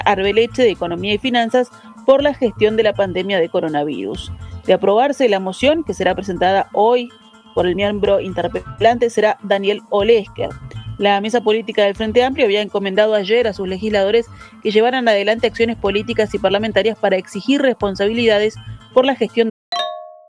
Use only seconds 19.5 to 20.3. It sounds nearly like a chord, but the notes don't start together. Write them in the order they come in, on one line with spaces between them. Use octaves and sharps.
F5 C#6 D#5